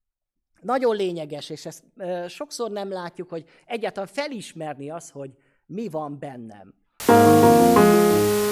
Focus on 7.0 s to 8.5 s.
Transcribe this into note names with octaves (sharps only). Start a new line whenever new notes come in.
G#2 A#3
D#3
F2 A#3
F2
F3 G#3
F3
G#2